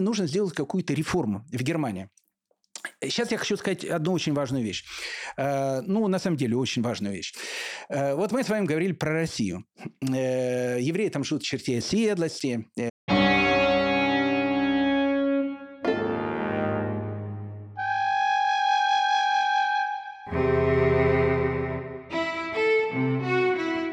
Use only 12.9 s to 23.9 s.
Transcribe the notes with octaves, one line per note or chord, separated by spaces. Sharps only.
C2 G2 C#4
A#1 D#2 G#2 D#3 F4 A4
G5 G#5
E2 C3
E4
A4
C3
F#4
E4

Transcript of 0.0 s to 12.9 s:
нужно сделать какую-то реформу в Германии. Сейчас я хочу сказать одну очень важную вещь. Э, ну, на самом деле, очень важную вещь. Э, вот мы с вами говорили про Россию. Э, евреи там живут в черте оседлости.